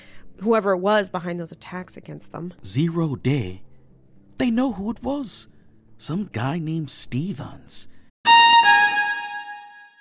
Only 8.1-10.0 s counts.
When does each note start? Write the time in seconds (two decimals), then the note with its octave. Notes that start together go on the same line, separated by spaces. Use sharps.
8.26 A#5
8.66 G#5